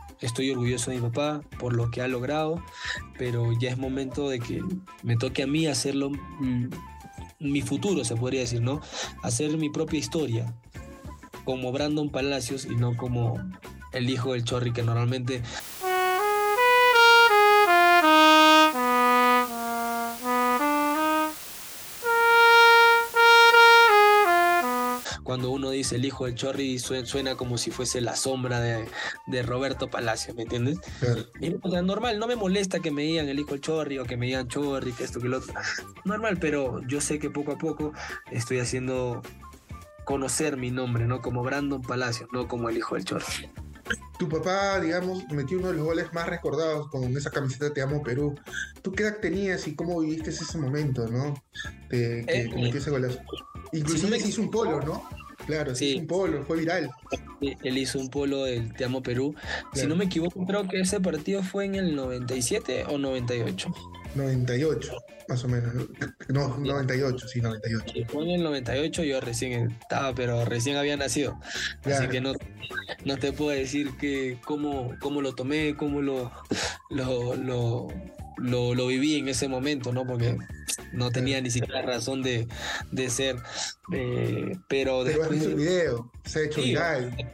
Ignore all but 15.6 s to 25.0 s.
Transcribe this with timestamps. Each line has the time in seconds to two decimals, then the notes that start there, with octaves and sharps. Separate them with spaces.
15.83 F#4
16.19 G#4
16.57 B4
16.93 A#4
17.30 G#4
17.66 F4
18.02 D#4
18.76 B3
19.49 A#3
20.22 B3
20.59 D4
20.95 D#4
22.05 A#4
23.16 A#4
23.52 A#4
23.89 G#4
24.25 F4
24.62 B3